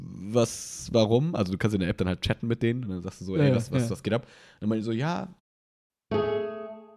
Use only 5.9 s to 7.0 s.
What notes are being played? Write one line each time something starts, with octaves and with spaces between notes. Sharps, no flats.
A3 G#4